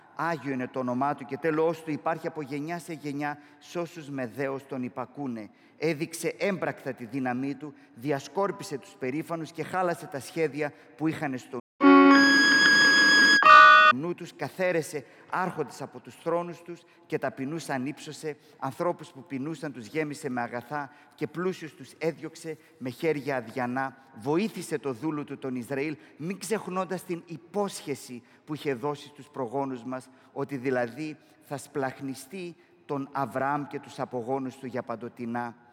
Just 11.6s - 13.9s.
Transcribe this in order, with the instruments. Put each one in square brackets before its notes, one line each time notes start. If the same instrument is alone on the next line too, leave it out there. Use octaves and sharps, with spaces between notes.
[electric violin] C#4 F#4
G#6
[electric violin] D#5 [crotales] D6 F#6